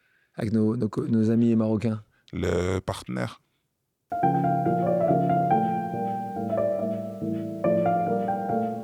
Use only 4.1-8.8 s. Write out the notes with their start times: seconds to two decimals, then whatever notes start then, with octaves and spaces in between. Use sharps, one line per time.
4.12 F5
4.22 C#3 F3 A#3 G5
4.34 G5
4.44 F5
4.66 A#2 F3 A#3 F5
4.82 C#5
4.86 D5
5.01 E5
5.08 C#3 F3 A#3 F5
5.29 F5
5.50 A#2 F3 A3 G5
5.93 A#2 G3 A#3
6.36 A2 G3 A#3 F5
6.50 E5
6.57 D5
6.79 A2 G3 A#3 E5
7.21 A2 E3 G3 A#3
7.64 A2 F3 A3 D5
7.86 F5
8.06 A#2 G3 A#3 F5
8.28 G5
8.49 A#2 A3 F5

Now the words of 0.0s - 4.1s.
Avec nos, nos, amis marocains? Le partenaire.